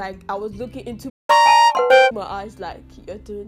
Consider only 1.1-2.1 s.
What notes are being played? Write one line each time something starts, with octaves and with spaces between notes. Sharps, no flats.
D5 A#5 C6 C#6
G#5 A5
B4 F#5 C6
C5 G5